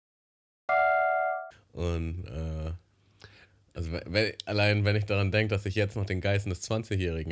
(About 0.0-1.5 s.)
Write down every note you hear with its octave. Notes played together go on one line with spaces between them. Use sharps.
D5 E5 F#5 D6 F6 C7